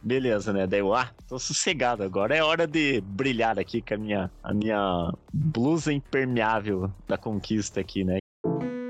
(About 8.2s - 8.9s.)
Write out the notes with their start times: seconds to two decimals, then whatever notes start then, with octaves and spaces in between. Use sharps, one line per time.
8.44 C#3 E3 A3
8.61 B3